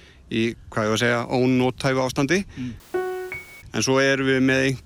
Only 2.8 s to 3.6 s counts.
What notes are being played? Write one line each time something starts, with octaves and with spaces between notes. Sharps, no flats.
F#4
C#7